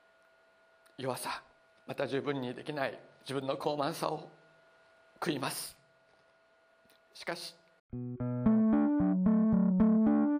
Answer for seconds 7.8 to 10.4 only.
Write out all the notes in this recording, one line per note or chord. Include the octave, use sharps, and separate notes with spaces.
B2
B2
A3
D4
F#3
A3
F#3
A3
D4